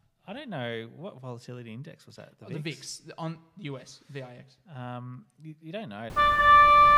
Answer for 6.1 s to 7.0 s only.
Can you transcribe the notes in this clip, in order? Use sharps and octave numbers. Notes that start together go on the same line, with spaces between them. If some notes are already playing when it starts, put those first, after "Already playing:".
D5
D5